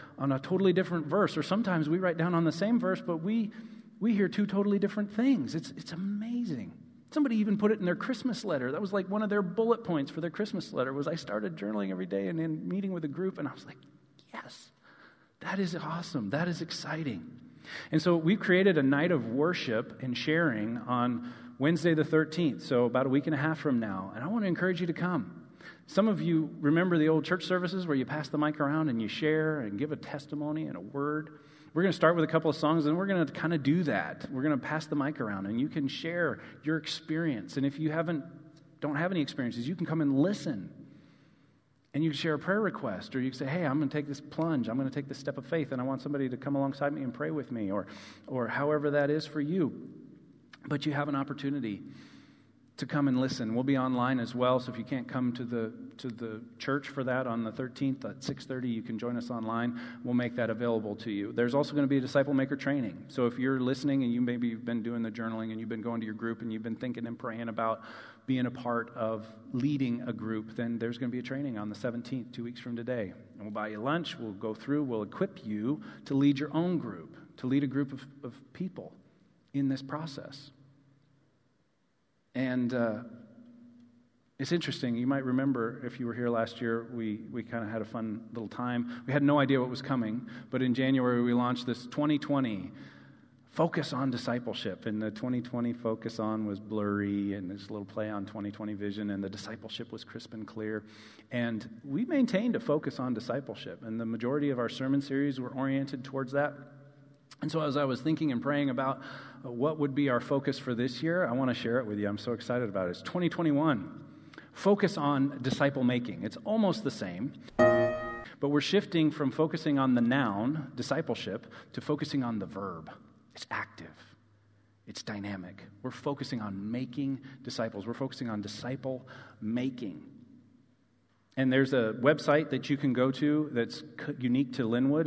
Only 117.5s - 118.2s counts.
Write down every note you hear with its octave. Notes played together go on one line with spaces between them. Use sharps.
A#2 D#5